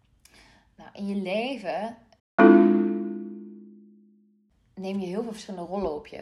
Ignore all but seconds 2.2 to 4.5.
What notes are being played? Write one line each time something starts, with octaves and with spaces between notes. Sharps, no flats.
G#3 C4 D4 E4 F4 A4